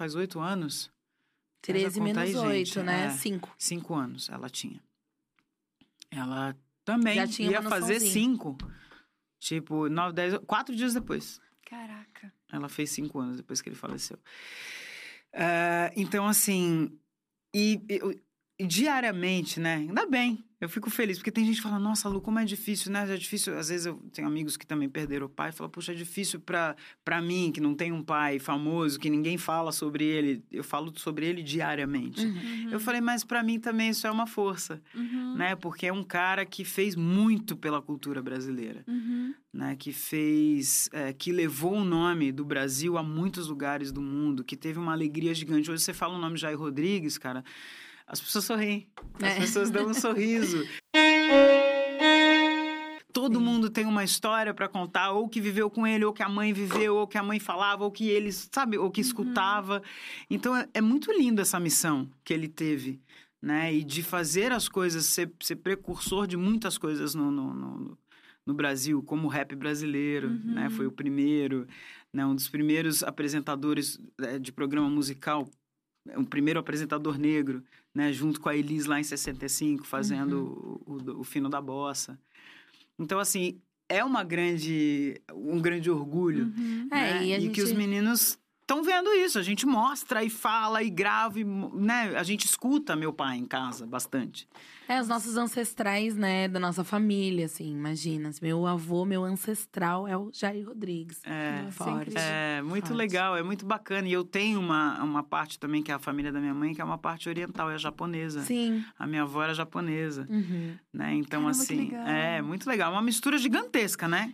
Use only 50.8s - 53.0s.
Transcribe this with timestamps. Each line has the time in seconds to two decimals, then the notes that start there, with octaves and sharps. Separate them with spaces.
50.94 D#4
51.30 C#4
52.01 D#4